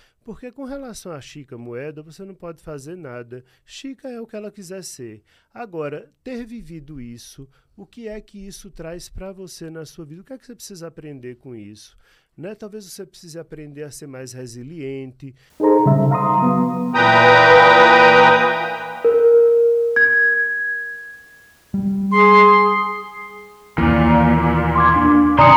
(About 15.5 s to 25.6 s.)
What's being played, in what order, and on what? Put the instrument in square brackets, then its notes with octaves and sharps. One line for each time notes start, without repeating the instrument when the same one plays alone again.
[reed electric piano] D#4 G#4 A4 C5 A#5
C#3 G3 E5
F5 A#5 C6 D#6
F#3 B3
[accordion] A#2 E3 B4 G5 A#5 D#6
[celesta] A#4
G#6
[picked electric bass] G3
[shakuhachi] G#4 [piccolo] C6
[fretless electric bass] D#2 E3 [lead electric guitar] A#2
[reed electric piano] C6 D6 G#6
D4
[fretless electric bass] C3 D#3 [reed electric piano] D5 [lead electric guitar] G#5 C6 [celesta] A#5 D#6 C#7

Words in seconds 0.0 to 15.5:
Porque com relação à Chica Moeda, você não pode fazer nada. Chica é o que ela quiser ser. Agora, ter vivido isso, o que é que isso traz para você na sua vida? O que é que você precisa aprender com isso? Né? Talvez você precise aprender a ser mais resiliente,